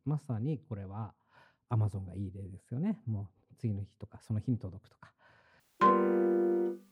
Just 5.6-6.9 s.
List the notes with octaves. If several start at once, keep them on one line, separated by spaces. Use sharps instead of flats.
G3 A#3 B3 F4 C6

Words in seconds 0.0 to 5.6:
まさにこれは Amazon がいい例ですよね。もう次の日とか、その日に届くとか。